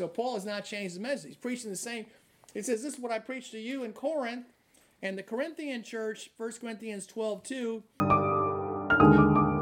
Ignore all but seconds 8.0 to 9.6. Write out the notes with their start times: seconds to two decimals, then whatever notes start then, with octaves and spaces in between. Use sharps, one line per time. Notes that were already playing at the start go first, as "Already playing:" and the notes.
Already playing: G2 D3 G3 D#6
8.10 D6
8.90 F6
9.00 D#2 D3 G#3 D#6
9.18 D6
9.35 D6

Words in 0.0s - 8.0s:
So Paul has not changed his message. He's preaching the same. He says, This is what I preached to you in Corinth. And the Corinthian church, 1 Corinthians 12, 2,